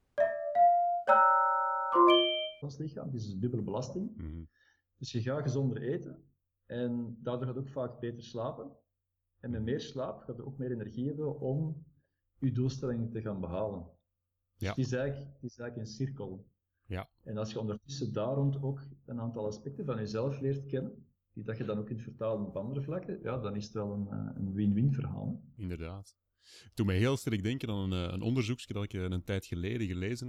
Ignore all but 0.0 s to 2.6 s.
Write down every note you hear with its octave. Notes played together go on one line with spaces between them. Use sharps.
D5 E5
F5
C#5 D5 G5 A#5 E6 F#6
F4 C5 C6 D6
D#5 D7 G7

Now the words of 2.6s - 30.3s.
ons lichaam. Dus is dubbele belasting. Mhm. Dus je gaat gezonder eten en daardoor gaat ook vaak beter slapen. En met meer slaap gaat je ook meer energie hebben om je doelstellingen te gaan behalen. Dus Ja. het, is eigenlijk, het is eigenlijk een cirkel. Ja. En als je ondertussen daar rond ook een aantal aspecten van jezelf leert kennen, die dat je dan ook kunt vertalen op andere vlakken, ja, dan is het wel een, eh, een win-win verhaal. Inderdaad. Toen mij heel sterk denken aan een, een onderzoekje dat ik een tijd geleden gelezen